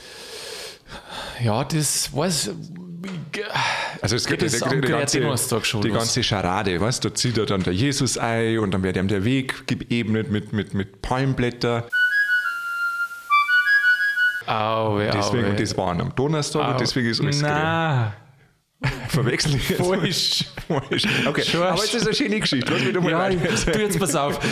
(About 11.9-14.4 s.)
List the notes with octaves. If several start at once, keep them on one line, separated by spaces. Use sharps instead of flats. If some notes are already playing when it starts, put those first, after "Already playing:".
F#6
G#6
F#6
F6
D6
F#6
G#6
F#6
G#6
F#6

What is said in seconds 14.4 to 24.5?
Au, deswegen, au, das war am Donnerstag au, und deswegen ist alles Na, Verwechseln ich jetzt? Falsch. Falsch. Okay, Schon aber es ist eine schöne Geschichte. Lass mich mal ja, du jetzt pass auf.